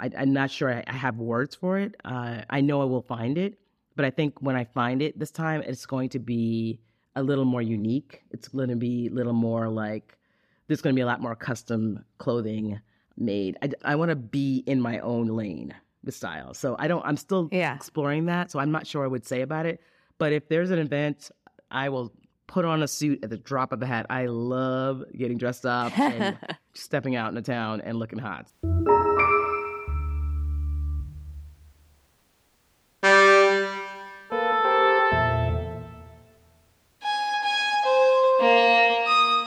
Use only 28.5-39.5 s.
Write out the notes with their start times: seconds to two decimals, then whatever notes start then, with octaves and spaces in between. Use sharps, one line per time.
28.63 F2 E4
28.86 G#4 A#5 E6
29.17 D6 D7
29.88 D2
33.03 G3
34.32 A#3 A4 B4
34.65 G4 A#4 C5
35.12 E2 A#2 E5
37.03 G#5
37.43 G#5
37.85 C5
38.41 A#3
39.07 D#6